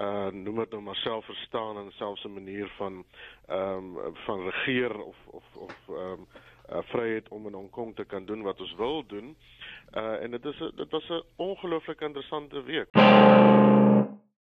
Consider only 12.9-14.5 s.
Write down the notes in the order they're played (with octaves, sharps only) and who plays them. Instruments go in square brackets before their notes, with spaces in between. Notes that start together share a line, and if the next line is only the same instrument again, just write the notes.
[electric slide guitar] C3 G#3 C5 C#5 G5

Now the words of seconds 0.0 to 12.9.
noem dit nou maar selfverstaan en selfs 'n manier van ehm um, van regeer of of of ehm um, uh, vryheid om in Hong Kong te kan doen wat ons wil doen. Uh en dit is dit was 'n ongelooflik interessante week.